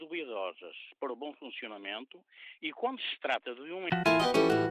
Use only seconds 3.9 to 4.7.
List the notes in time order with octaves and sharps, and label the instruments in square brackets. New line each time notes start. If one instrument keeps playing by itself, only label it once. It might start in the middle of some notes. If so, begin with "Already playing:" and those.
[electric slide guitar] F3 F#4
[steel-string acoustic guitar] A2 A#3 A5 [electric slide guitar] E3 F4 G#5 [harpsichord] E4
[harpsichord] B3 G4 D#5 [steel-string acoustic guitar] F#4
[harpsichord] E3 G3 [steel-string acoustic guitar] F3 A3 A4 [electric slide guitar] C#4
[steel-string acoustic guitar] A2 F3 [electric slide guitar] F#4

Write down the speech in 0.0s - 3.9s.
duvidosas para o bom funcionamento e quando se trata de uma